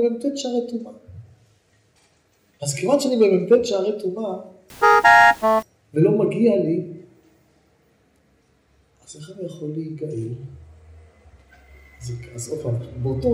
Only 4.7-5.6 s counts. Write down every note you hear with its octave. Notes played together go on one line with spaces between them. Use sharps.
G#4 A#4
F5 G#5 A#5
A3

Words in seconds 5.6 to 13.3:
ולא מגיע לי, אז איך אני יכול להיגאל? אז, עוד פעם, באותו